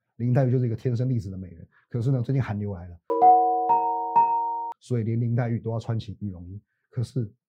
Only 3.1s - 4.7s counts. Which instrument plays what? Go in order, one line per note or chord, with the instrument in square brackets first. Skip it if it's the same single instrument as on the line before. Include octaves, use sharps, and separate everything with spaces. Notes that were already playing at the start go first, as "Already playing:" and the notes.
Already playing: [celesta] E4 A#4 C#5 B5
F#5
A#5
A#5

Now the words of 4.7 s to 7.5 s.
所以连林黛玉都要穿起羽绒衣，可是